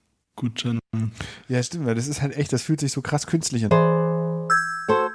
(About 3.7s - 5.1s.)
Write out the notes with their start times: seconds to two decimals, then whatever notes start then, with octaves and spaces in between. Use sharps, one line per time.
3.71 E3 G#4 C5 D5
4.50 E6 G6 G#6
4.88 F#4 A4 C5